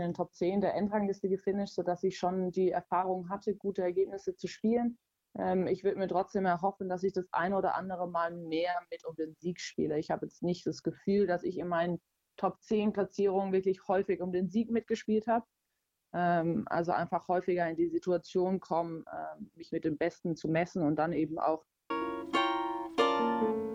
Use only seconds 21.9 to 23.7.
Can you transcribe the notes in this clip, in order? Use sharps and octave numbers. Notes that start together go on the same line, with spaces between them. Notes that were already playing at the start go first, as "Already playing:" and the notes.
Already playing: C#4 E4 A#4 C#5
F4
E4 F4 C#5 G5 A#5
C#4 F4 A#4 D5 A5
A#3
A3